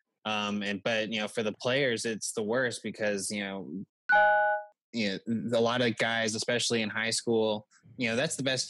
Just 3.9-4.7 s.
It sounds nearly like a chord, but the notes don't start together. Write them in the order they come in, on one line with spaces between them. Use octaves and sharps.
F#6 G#5 D#5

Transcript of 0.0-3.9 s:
Um, and but you know, for the players, it's the worst because you know,